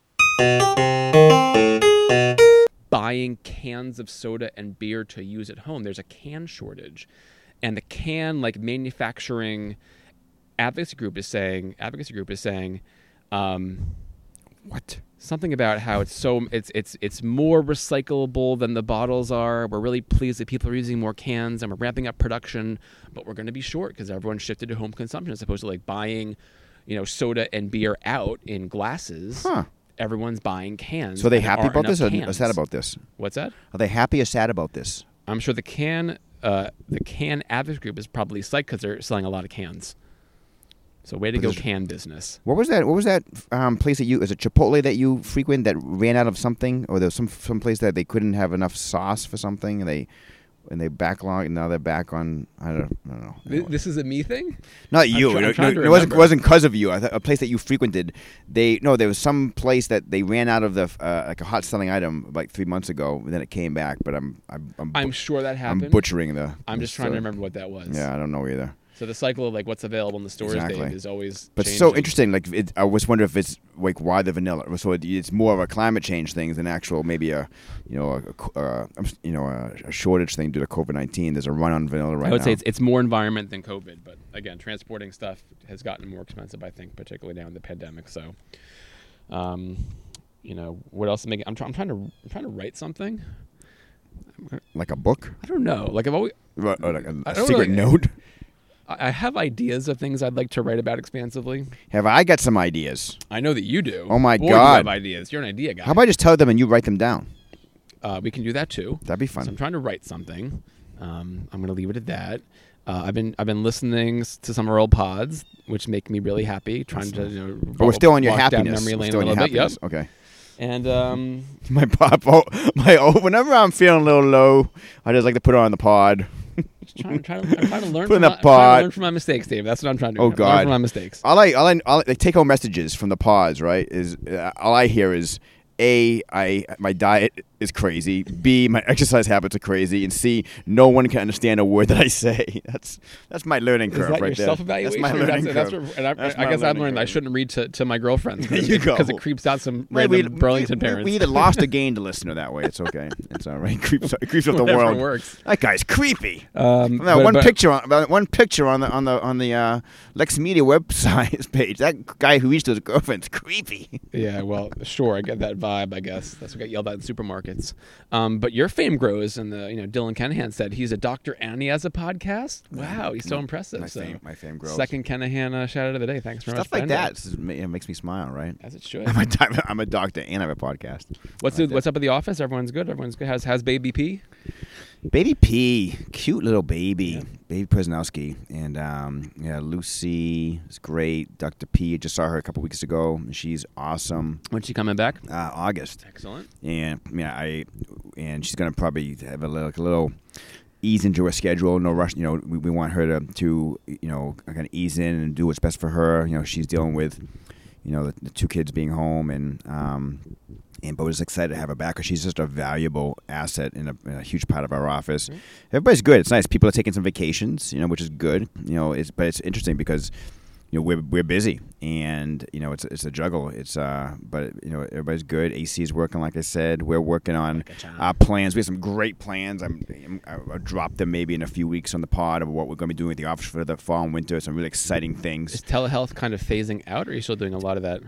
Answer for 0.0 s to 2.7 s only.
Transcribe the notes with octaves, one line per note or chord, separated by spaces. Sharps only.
D#6
B2
G4
C3
D#3
C4
A2
G#4
B2
A#4